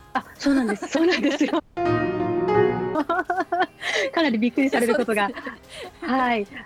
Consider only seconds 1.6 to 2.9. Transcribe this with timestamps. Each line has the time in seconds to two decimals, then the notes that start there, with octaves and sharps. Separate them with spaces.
1.77 F4
1.85 A#2 D#4
2.02 F#3
2.20 A#2 F4
2.37 F#3
2.48 G#4
2.54 B2 F#4
2.72 F#3